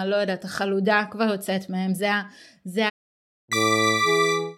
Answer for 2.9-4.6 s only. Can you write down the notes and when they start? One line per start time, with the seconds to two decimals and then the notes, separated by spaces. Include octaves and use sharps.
3.52 A2 D6 B6
4.04 E3 G#4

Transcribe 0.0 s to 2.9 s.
לא יודעת, החלודה כבר יוצאת מהם, זה, זה.